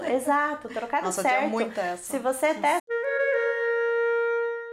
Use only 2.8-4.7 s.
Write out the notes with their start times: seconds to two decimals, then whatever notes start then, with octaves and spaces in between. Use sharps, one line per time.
2.90 A#4
3.04 C#5
3.19 C#5
3.33 A#4